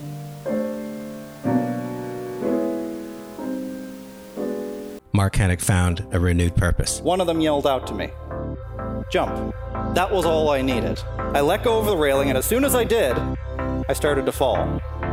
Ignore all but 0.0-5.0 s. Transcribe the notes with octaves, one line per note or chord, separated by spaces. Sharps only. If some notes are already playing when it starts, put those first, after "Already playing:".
Already playing: D3 G3 A#3 D4
A3 D4 G4 C5
B2 F#3 A#3 D4
G#3 B3 E4 G#4 C#5
G3 C4 D#4 G4
G#3 B3 D4 F#4